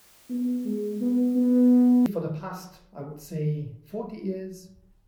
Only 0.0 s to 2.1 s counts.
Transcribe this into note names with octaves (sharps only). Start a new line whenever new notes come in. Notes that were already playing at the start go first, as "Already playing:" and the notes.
B3
G#3
B3
B3